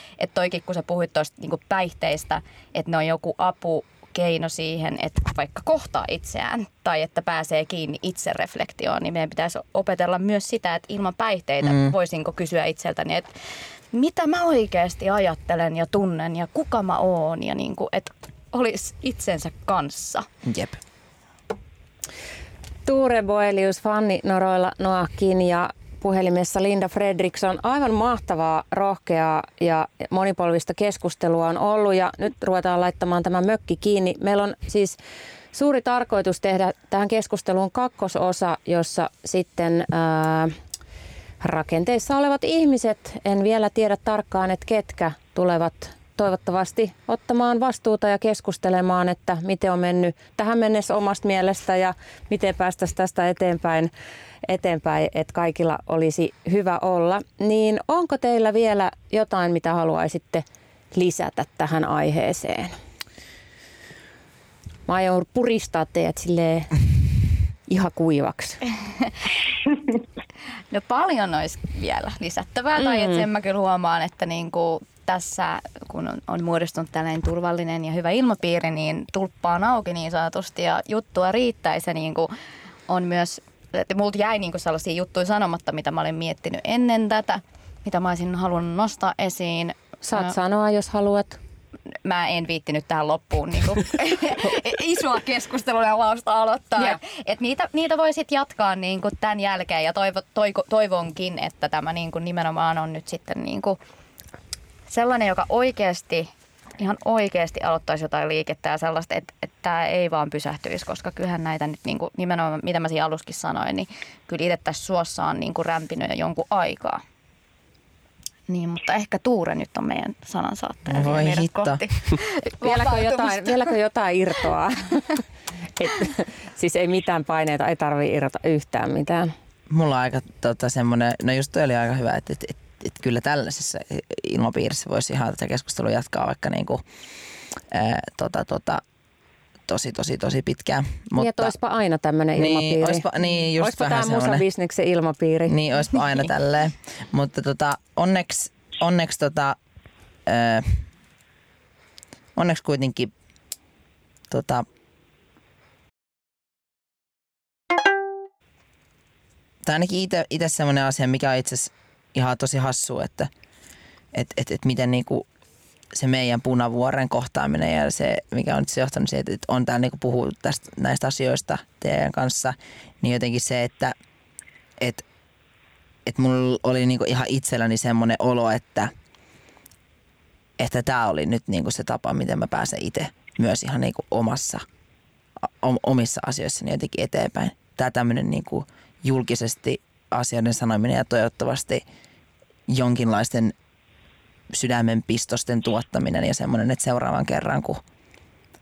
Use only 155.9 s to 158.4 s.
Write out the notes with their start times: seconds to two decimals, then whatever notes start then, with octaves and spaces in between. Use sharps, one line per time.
157.70 F4
157.78 G#5
157.85 G4